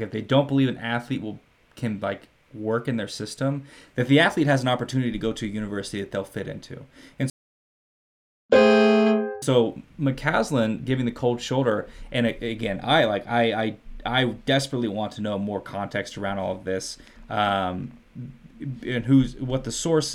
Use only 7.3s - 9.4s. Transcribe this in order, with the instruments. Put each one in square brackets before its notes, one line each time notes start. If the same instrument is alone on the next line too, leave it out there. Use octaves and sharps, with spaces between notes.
[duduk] A3 [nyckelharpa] G#4 G5 [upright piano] C5